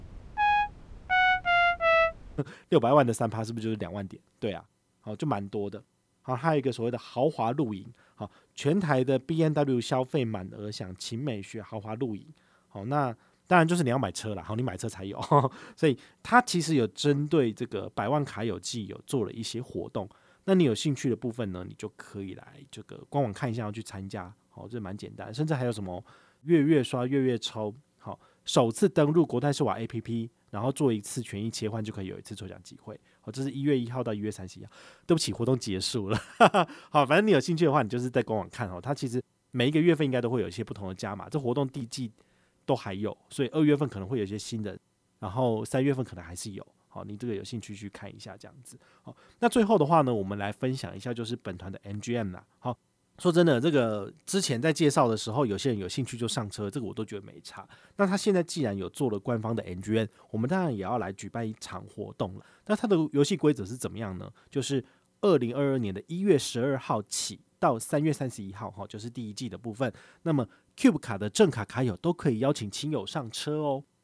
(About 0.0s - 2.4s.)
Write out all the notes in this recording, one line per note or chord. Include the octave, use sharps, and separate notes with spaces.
G#5
F#5
F5
E5